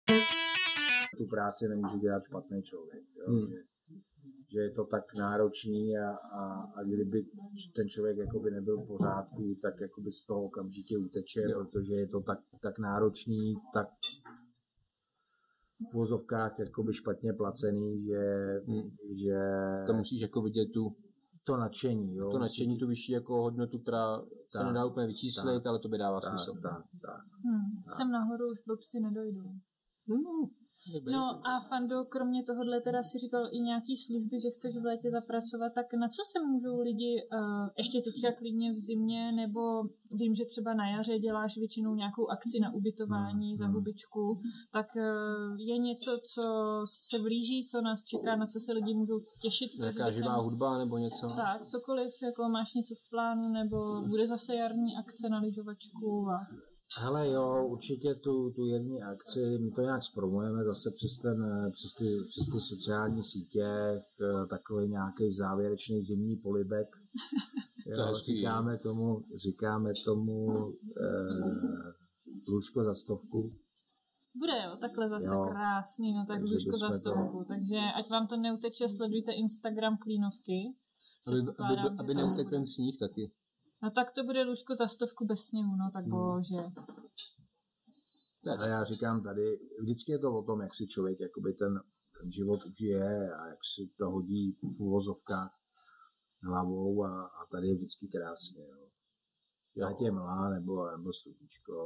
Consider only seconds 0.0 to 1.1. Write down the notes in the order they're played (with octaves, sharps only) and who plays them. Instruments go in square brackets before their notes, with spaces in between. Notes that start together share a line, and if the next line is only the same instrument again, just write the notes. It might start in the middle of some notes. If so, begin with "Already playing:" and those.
[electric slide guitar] A3 [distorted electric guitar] E4
[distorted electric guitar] E4
F#4
E4
D4
B3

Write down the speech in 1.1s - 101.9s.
tu práci nemůže dělat špatný člověk. Jo, Hmm. že, že je to tak náročný a, a, a kdyby ten člověk jakoby nebyl v pořádku, tak jakoby z toho okamžitě uteče, Jo. protože je to tak, tak náročný, tak v vozovkách jakoby špatně placený, že, Hmm. že to musíš jako vidět tu, to nadšení, jo, to nadšení, tu vyšší jako hodnotu, která se Tak, nedá úplně vyčíslit, tak, ale to by dává tak, smysl. tak, tak. Hmm. Sem nahoru už blbci nedojdou. Hmm. No a Fando, kromě tohohle teda si říkal i nějaký služby, že chceš v létě zapracovat, tak na co se můžou lidi, uh, ještě teďka klidně v zimě, nebo vím, že třeba na jaře děláš většinou nějakou akci na ubytování Hmm, za hmm. hubičku, tak uh, je něco, co se blíží, co nás čeká, na co se lidi můžou těšit? Nějaká živá sem- hudba nebo něco? Tak, cokoliv, jako máš něco v plánu, nebo bude zase jarní akce na lyžovačku a Hele jo, určitě tu, tu jarní akci, my to nějak zpromujeme zase přes, ten, přes, ty, přes ty sociální sítě, eh, takový nějaký závěrečný zimní polibek. Jo, říkáme tomu, říkáme tomu eh, lůžko za stovku. Bude jo, takhle zase Jo. krásný, no tak Takže lůžko za bychom to- stovku. Takže ať vám to neuteče, sledujte Instagram Klínovky. Aby, aby, aby, neutek ten sníh taky. No tak to bude lůžko za stovku bez sněhu, no tak Hmm. bože. Tak. Ale já říkám tady, vždycky je to o tom, jak si člověk jakoby ten, ten život užije a jak si to hodí v uvozovkách hlavou a, a tady je vždycky krásně. Jo. Jo. Ať je milá nebo, nebo sluníčko,